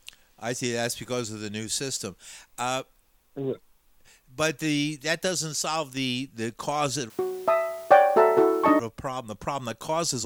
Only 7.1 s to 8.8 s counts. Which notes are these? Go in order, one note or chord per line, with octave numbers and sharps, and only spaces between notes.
F#4
E5 A5 D#6
C#5 D5 F#5 G5
F#4 A4 E5 F#5 A5 A#5
E4 F#4 A4
D4 D#4 D#5 A5 C#6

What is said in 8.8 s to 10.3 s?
a problem. The problem that causes